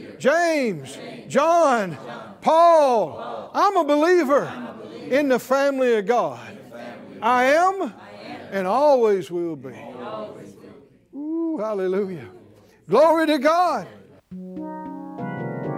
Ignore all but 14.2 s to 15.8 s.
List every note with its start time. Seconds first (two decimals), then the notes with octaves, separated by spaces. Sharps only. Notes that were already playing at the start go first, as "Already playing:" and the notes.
14.31 F#3
14.57 D#4
14.86 C#4
15.18 C#3 F3 G3 B3 B4 F5
15.37 C3 D#3 A3 F4 A#4
15.63 D3 D#4 F#4 G4 A#4 C#5